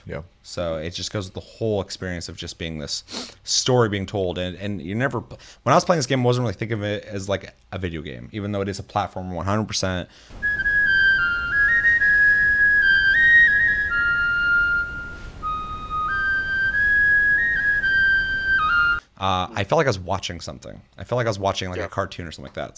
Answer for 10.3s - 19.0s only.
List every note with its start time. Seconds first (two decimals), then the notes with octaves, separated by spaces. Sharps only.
10.43 G#6
10.58 G6
10.64 G#6
10.86 G6
11.19 F6
11.52 G#6
11.68 A#6
11.84 A#6
12.00 G#6
12.82 G6
13.14 A#6
13.48 G#6
13.60 A#6
13.68 G#6
13.90 F6
15.43 D#6
16.08 G6
16.73 G#6
17.38 A#6
17.56 G6
17.60 G#6
17.82 G6
18.59 D#6
18.69 F6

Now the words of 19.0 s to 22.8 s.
uh, I felt like I was watching something. I felt like I was watching like Yeah. a cartoon or something like that.